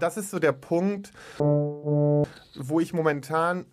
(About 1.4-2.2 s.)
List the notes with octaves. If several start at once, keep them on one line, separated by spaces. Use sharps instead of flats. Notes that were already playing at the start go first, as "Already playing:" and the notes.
Already playing: D3
D3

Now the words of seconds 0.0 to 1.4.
das ist so der Punkt,